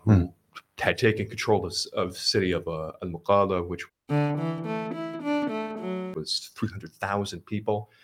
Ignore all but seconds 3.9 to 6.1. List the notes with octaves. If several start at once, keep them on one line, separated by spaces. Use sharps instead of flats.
D3
E3
A3
E4
D4
A3
F#3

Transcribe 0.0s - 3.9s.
who mm. had taken control of, of the city of uh, Al Muqalla, which